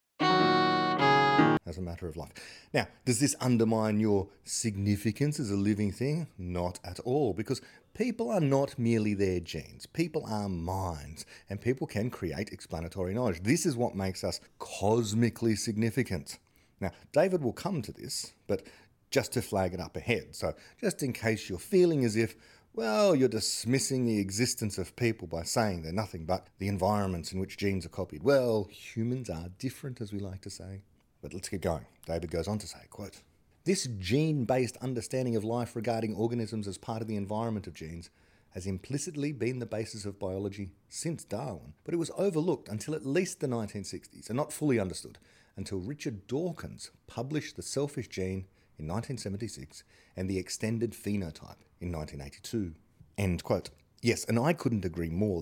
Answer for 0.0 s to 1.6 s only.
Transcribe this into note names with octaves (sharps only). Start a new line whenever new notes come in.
D#3 F#4
F#3
A#2 D#3
C#3 G#4
A#2 D#3